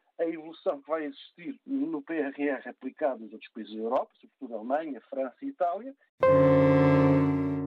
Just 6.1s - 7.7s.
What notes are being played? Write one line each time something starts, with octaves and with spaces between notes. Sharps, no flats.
F#2 D3 C5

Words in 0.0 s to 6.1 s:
a evolução que vai existir no PRR aplicado nos outros países da Europa, sobretudo a Alemanha, França e Itália,